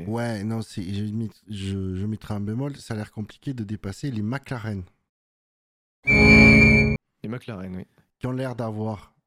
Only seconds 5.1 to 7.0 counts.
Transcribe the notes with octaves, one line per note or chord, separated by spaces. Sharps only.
A1 D2 C#3 G#3 C#7 D7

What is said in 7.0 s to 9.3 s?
Les McLaren, oui. qui ont l'air d'avoir.